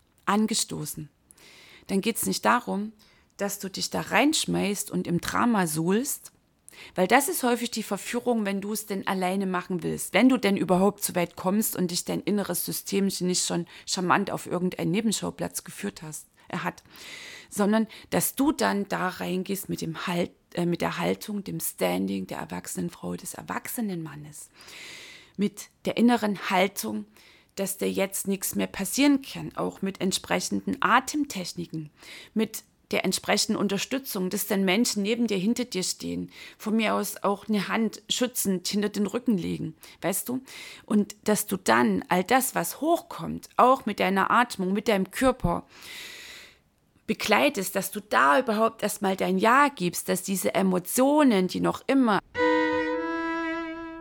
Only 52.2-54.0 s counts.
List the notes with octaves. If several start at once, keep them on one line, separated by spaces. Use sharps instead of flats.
D#4 B4
E4